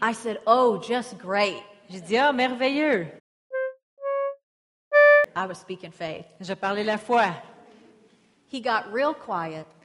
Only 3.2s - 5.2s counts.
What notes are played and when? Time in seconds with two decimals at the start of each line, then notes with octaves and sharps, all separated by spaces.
3.53 C5
4.00 C#5
4.93 D5